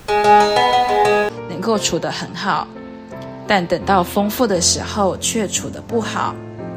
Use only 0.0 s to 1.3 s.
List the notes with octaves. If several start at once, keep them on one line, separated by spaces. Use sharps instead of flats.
G#3
G#3
D#4
B3
B3
G#3
G#3